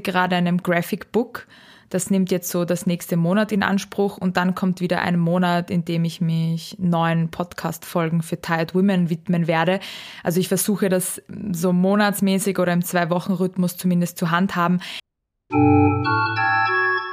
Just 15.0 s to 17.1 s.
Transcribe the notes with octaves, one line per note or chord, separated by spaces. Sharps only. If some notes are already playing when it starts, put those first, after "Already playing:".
G2 B2 D4 A4 G5 G#5
A2 A5 C#6 F6 F#6
G5 A5 E6 G#6 A6
F#4 C#6 G#6 A6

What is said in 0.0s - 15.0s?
gerade an einem Graphic Book das nimmt jetzt so das nächste Monat in Anspruch und dann kommt wieder ein Monat, in dem ich mich neuen Podcast-Folgen für Tired Women widmen werde. Also ich versuche das so monatsmäßig oder im Zwei-Wochen-Rhythmus zumindest zu handhaben,